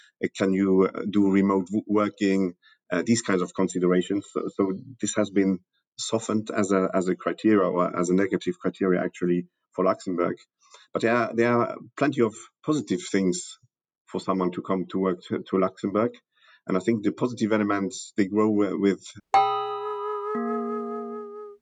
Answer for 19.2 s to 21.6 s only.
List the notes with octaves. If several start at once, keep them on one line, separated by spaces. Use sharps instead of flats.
G#4 G5 B5 D#6 E6
A#3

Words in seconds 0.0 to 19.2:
Uh, can you uh, do remote working? Uh, these kinds of considerations. So, so, this has been softened as a as a criteria or as a negative criteria actually for Luxembourg. But there are, there are plenty of positive things for someone to come to work to, to Luxembourg. And I think the positive elements they grow with